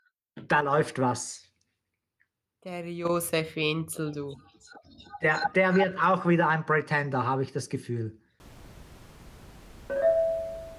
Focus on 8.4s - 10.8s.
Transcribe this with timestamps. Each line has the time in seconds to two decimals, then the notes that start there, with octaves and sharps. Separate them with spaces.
9.90 C#5
9.96 D5
10.02 E5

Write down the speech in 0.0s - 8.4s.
da läuft was. Der Josef Wenzel, du. Der, der wird auch wieder ein Pretender, habe ich das Gefühl.